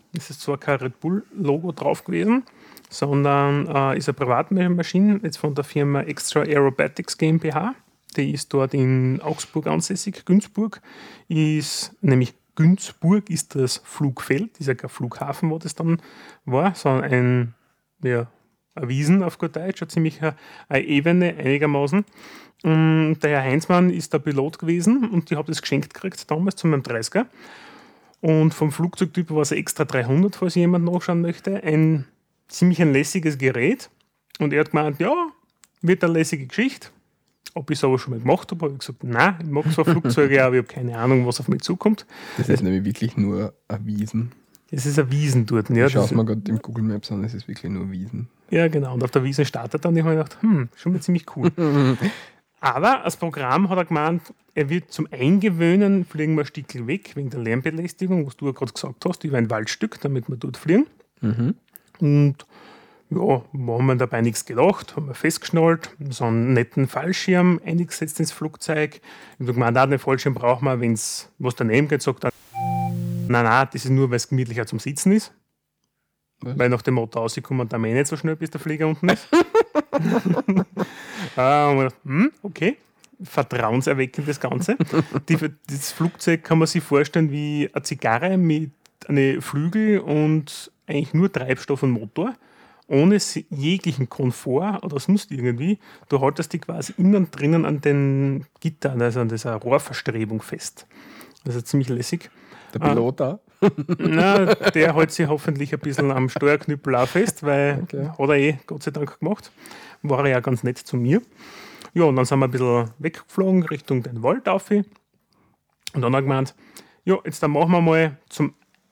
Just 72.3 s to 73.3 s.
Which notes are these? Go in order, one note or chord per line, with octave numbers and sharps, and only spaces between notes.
A#2 F3 G5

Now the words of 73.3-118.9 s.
nein, nein, das ist nur, weil es gemütlicher zum Sitzen ist. Was? Weil nach dem Motto rauskommen, da eh nicht so schnell, bis der Flieger unten ist. Dachten, hm, okay, vertrauenserweckend das Ganze. Die, das Flugzeug kann man sich vorstellen wie eine Zigarre mit einem Flügel und eigentlich nur Treibstoff und Motor, ohne jeglichen Komfort oder sonst irgendwie. Du haltest die quasi innen drinnen an den Gittern, also an dieser Rohrverstrebung fest. Also ziemlich lässig. Der Pilot da. Na, der hält sich hoffentlich ein bisschen am Steuerknüppel auch fest, weil Okay. hat er eh Gott sei Dank gemacht. War er ja ganz nett zu mir. Ja, und dann sind wir ein bisschen weggeflogen Richtung den Wald auf. Und dann hat er gemeint, ja, jetzt dann machen wir mal zum